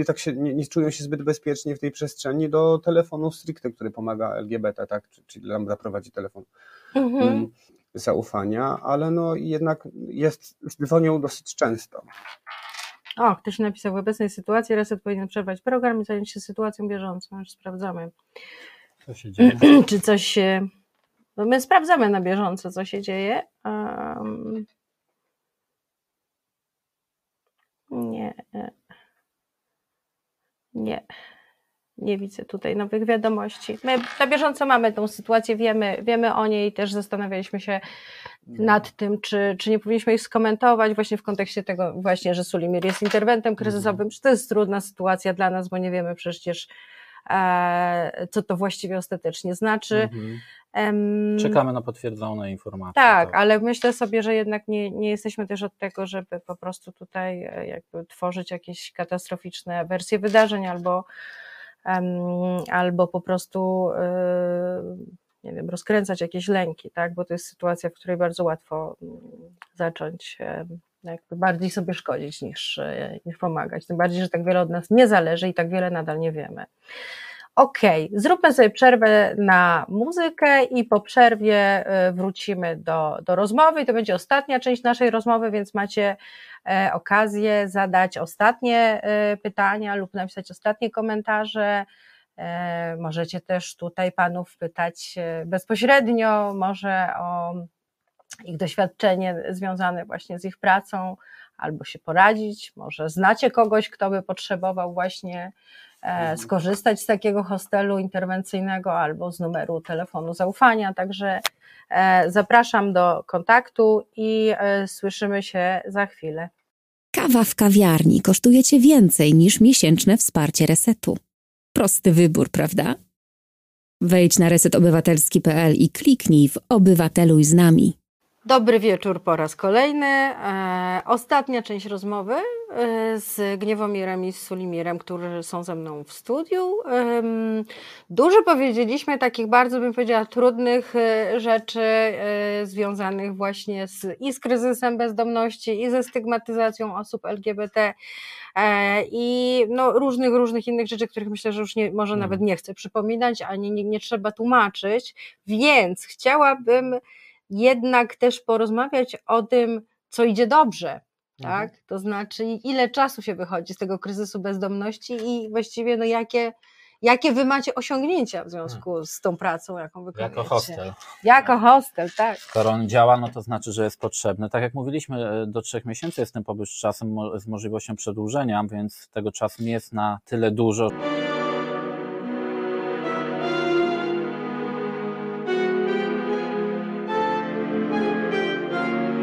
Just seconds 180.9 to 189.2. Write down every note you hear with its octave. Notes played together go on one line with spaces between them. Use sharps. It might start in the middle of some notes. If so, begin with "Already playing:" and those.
Already playing: D#3 F#3 B3
D4 D5
D#3 F#3 B3
E4 E5
F4 F5
D#3 G#3 B3
F3 G#3 B3 F#4 F#5
G4 G5
G#4 G#5
D3 F3 A3 C4 A4 A5
G#4 G#5
G4 G5
D#3 F#3 A#3 C#4 F4 F5